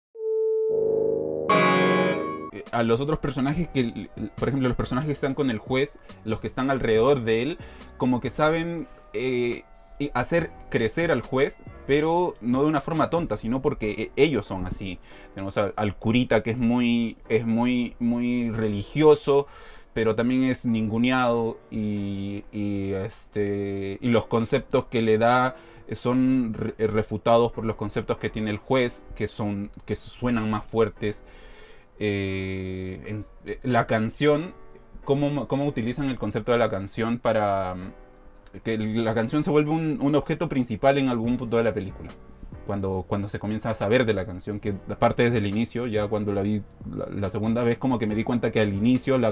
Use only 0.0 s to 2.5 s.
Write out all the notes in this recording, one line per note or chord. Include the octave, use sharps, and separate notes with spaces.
A4
G#1 D#2
C#3 E3 F#3 G#3 C#6